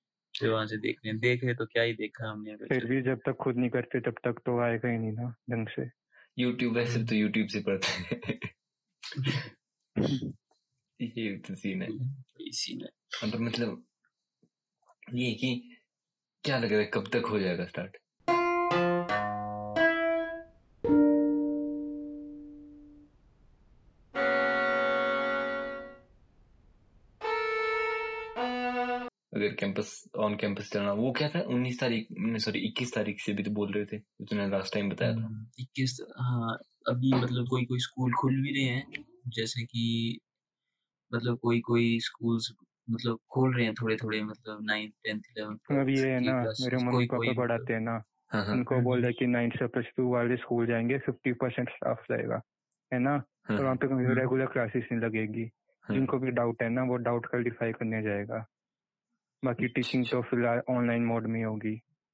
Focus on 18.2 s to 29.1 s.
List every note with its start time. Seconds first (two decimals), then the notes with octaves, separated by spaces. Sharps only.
18.28 F4
18.71 F3
19.09 G#2
19.76 E4
20.85 D4 A#4
24.15 C#3 A#3 B3 C#4 F#4 B4
27.21 A4 A#4
28.36 B3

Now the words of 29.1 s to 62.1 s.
अगर कैंपस ऑन कैंपस चलना वो क्या था? उन्नीस तारीख सॉरी इक्कीस तारीख से भी तो बोल रहे थे तूने लास्ट टाइम बताया था। हम्म, इक्कीस हाँ अभी मतलब कोई कोई स्कूल खुल भी रहे हैं जैसे कि मतलब कोई कोई स्कूल्स मतलब खोल रहे हैं थोड़े थोड़े मतलब नाइन्थ टेंथ इलेवन अब ये है ना मेरे मम्मी पापा पढ़ाते हैं ना हाँ हाँ। उनको बोल रहे कि नाइन्थ से प्लस टू वाले स्कूल जाएँगे फिफ्टी परसेंट स्टाफ रहेगा है ना? और वहाँ पे। रेगुलर क्लासेस नहीं लगेगी। जिनको भी डाउट है ना वो डाउट क्लिफाई करने जाएगा। बाकी टीचिंग तो फ़िलहाल ऑनलाइन मोड में होगी।